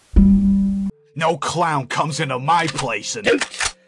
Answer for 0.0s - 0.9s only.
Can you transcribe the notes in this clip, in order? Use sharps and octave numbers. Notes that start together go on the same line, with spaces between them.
G3